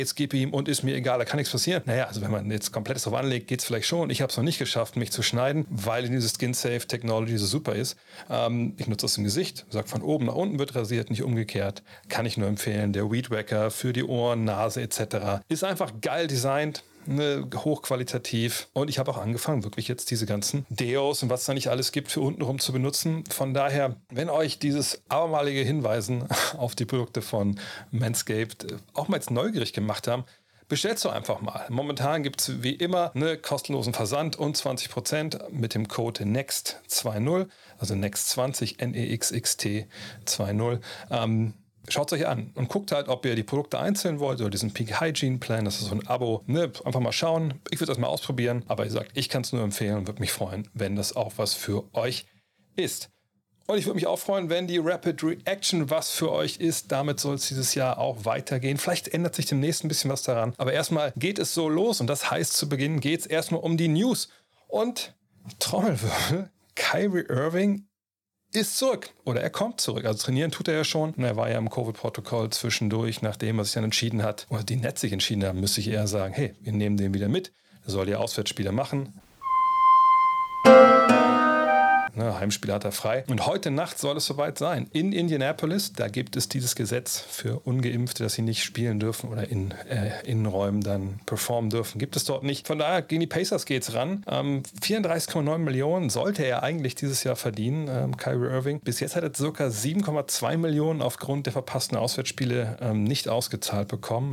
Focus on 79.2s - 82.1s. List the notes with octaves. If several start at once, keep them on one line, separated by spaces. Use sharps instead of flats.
C6
A#3 C4 C5 E5
B3 D#4
G5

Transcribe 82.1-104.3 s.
Ne, Heimspiele hat er frei. Und heute Nacht soll es soweit sein. In Indianapolis, da gibt es dieses Gesetz für Ungeimpfte, dass sie nicht spielen dürfen oder in äh, Innenräumen dann performen dürfen. Gibt es dort nicht. Von daher gegen die Pacers geht's ran. Ähm, 34,9 Millionen sollte er eigentlich dieses Jahr verdienen, ähm, Kyrie Irving. Bis jetzt hat er circa 7,2 Millionen aufgrund der verpassten Auswärtsspiele ähm, nicht ausgezahlt bekommen.